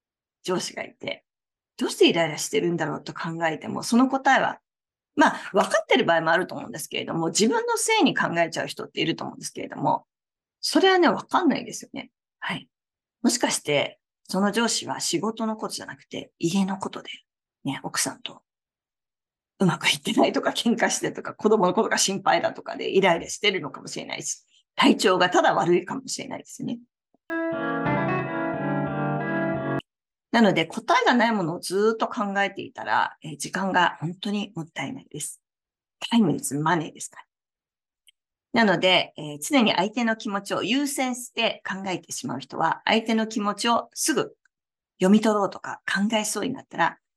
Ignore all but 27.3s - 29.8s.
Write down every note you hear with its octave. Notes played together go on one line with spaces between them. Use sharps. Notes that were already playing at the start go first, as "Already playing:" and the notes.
Already playing: E4
E3 A#3 C#4
C#3 E3 G3 D4
E4
F#4
E3 A#3 C#4 E4
D3 G3 C#4
D3 G3 A#3
D3 G3 A#3 C#4 E4
C#3 F#3 A#3 C#4